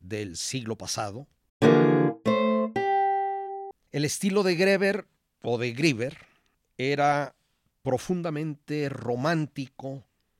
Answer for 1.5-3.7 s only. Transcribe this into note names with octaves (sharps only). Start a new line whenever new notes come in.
D3 E3 F3 A#3 F#4 G#4
A3 C5
G4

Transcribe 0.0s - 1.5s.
del siglo pasado